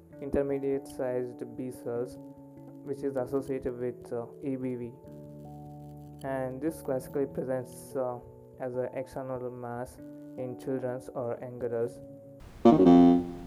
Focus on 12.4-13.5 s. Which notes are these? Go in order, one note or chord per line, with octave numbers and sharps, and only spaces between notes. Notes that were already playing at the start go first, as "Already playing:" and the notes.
A#2
D#3
F#2
F2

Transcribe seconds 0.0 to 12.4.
intermediate sized B cells which is associated with uh, EBV. And this classically presents uh, as an extranodal mass in children's or young adults.